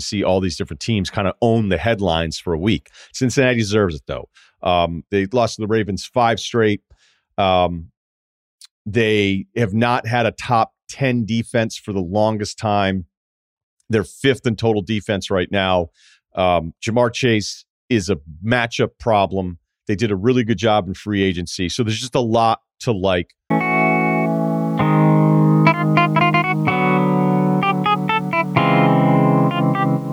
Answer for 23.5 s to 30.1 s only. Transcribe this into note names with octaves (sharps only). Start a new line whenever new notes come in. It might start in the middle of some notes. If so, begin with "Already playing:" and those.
Already playing: E3 A3 C#4
F#4
D#3 G#3 C4
E4
F4
F4
E4
F4
F4
F#4
D3 F#3 B3 F#4
G4
G#4
A4
E4
C#3 E3 G#3 C4 F4
F4
G4